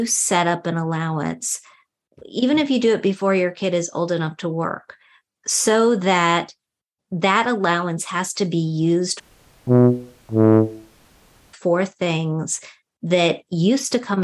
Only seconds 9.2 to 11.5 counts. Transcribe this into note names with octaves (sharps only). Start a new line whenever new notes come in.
B2
A2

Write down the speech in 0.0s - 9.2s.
set up an allowance, even if you do it before your kid is old enough to work, so that that allowance has to be used